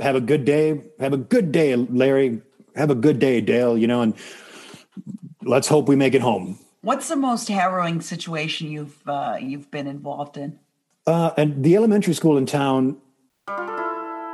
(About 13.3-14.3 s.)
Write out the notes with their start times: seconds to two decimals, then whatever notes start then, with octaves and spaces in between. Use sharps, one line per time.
13.47 G3
13.57 F4
13.67 A4
13.77 E4